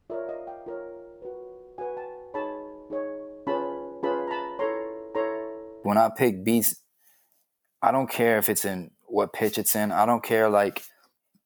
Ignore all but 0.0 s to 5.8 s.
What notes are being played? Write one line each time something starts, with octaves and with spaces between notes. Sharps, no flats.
F4 A#4 C#5 D5 E5
D#5 F5
F5 G5
F4 A#4 C#5
F#4 B4
F#4 B4 F#5 G#5
G5 A5
D#4 G#4 C#5 A5 B5
D#4 G#4 C#5
C#4 F4 G#4 B4 A5 B5
C#4 F4 G#4 B4 A5 B5
A#5
A5 B5
E4 A4 C#5 A#5 C6
E4 A4 C#5 A#5 C6